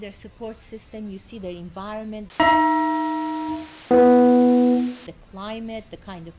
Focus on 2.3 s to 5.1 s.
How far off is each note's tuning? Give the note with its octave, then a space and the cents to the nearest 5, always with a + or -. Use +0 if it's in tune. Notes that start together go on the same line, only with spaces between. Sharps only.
D#4 +0 E5 +20 A#5 +30
B3 +0 E4 +0